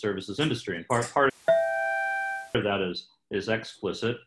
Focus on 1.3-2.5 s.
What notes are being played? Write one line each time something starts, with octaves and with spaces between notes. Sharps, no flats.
E5 G5